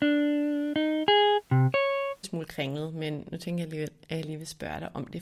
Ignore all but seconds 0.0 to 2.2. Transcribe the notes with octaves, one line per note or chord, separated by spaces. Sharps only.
D4
D#4
G#4
C3
C#5